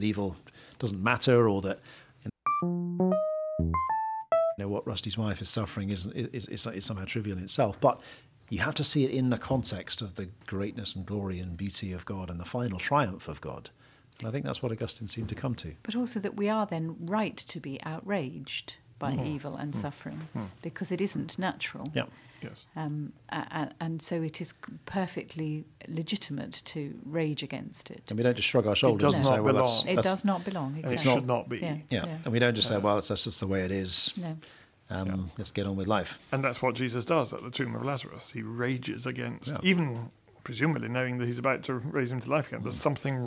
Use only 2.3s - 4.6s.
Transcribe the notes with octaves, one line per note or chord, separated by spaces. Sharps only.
D6
F3
F#3
D#5
E2
C6
A5
E5